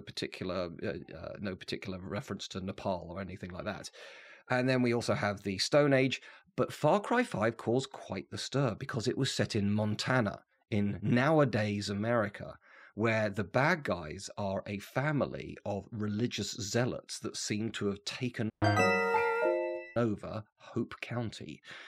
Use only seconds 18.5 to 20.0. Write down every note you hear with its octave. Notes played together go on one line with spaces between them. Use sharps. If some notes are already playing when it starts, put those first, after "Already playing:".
G#2 E4 E5 F5 G6
F#3 G3 A#4 C#5 F#5 D#6 B6 E7
A5 C7 D7
F4 C5 D#5